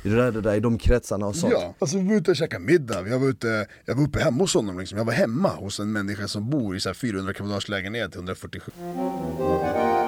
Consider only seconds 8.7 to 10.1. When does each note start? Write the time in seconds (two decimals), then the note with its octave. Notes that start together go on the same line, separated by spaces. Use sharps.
8.71 F3
8.94 F#3 C4
9.15 E2 E3
9.38 F2 D#3 G4 C5
9.62 G2 B3 D5 F#5 G#5
9.74 A#3 F4 A#4 D#5 F#5 G5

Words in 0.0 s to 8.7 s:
rörde dig i de kretsarna och sånt. Ja, alltså vi var ute och käkade middag, jag var, ute, jag var uppe hemma hos honom liksom. Jag var hemma hos en människa som bor i så här 400 kvadraters lägenhet, 140,